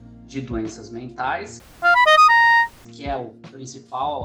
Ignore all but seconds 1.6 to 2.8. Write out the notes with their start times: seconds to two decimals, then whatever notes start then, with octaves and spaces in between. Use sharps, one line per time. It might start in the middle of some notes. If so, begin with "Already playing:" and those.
1.84 F5
1.95 B5
2.06 D#5
2.17 D#6
2.29 A#5